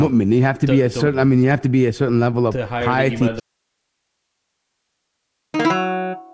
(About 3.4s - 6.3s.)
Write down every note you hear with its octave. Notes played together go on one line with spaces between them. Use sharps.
D#4
A#3
E4
F#3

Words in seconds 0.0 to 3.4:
mu'min, you have to be a the- certain. I mean, you have to be a certain level of The higher the piety.